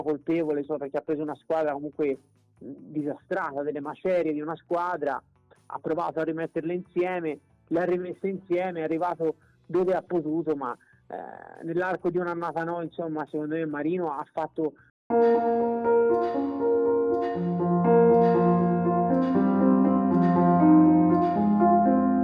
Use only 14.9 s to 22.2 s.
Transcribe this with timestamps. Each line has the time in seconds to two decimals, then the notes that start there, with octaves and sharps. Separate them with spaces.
15.10 A#3
15.35 A#3
15.60 A#4
15.84 A#4
16.09 F4
16.34 C#4
16.60 A#4
16.85 A#4
17.10 F4
17.35 F3
17.59 F3
17.84 A#3
18.09 F3
18.34 F3
18.59 F3
18.85 F4
19.10 C4
19.35 G3
19.60 C4
19.85 C4
20.11 F3
20.36 F3
20.60 D#4
20.86 F3
21.10 F4
21.36 G#3
21.60 F4
21.85 C4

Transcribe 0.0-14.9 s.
colpevole so, perché ha preso una squadra comunque disastrata, delle macerie di una squadra, ha provato a rimetterle insieme, le ha rimesse insieme, è arrivato dove ha potuto, ma eh, nell'arco di un'annata no, insomma, secondo me Marino ha fatto